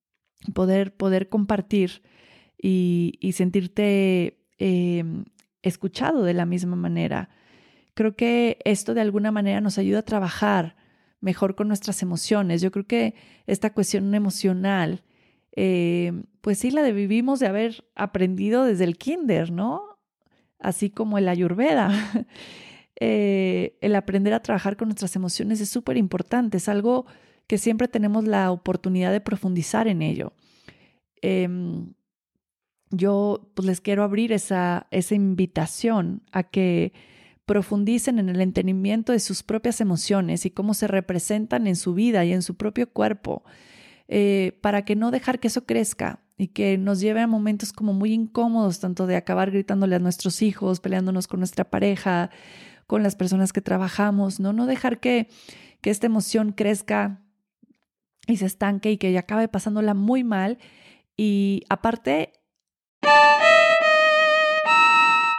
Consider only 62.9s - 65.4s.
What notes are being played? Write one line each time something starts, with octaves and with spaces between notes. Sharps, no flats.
D5 A5
D#5 E5
D#5
A#5 E6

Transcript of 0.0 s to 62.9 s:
poder, poder compartir y, y sentirte em, escuchado de la misma manera. Creo que esto de alguna manera nos ayuda a trabajar mejor con nuestras emociones. Yo creo que esta cuestión emocional eh, pues sí, la de vivimos de haber aprendido desde el kinder, ¿no? Así como el ayurveda. Eh, el aprender a trabajar con nuestras emociones es súper importante, es algo que siempre tenemos la oportunidad de profundizar en ello. Em, yo pues les quiero abrir esa, esa invitación a que profundicen en el entendimiento de sus propias emociones y cómo se representan en su vida y en su propio cuerpo. Eh, para que no dejar que eso crezca y que nos lleve a momentos como muy incómodos, tanto de acabar gritándole a nuestros hijos, peleándonos con nuestra pareja, con las personas que trabajamos, no, no dejar que, que esta emoción crezca y se estanque y que acabe pasándola muy mal y aparte